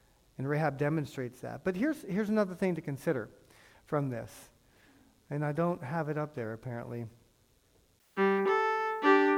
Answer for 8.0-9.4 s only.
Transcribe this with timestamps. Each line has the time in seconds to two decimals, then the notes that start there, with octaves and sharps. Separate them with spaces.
8.17 G3
8.48 A4
9.02 D4 G4